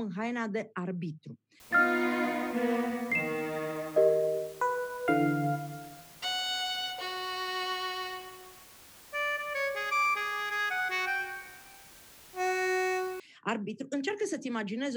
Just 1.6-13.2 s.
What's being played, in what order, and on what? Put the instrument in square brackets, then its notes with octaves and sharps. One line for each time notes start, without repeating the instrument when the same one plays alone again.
[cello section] B3 D#4 F4 [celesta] F6 A6
[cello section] A#3 B3
[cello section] D#3 [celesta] C7 E7
[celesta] G4 A#4 D#5
[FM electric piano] B4
D3 E3 F5
[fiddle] F#5
F#4
[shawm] D5
D5
C#5
G#4
D6
G#4
G#4
F#5
F#4
G5
[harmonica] F#4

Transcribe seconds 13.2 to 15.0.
Arbitru, încearcă să-ți imaginezi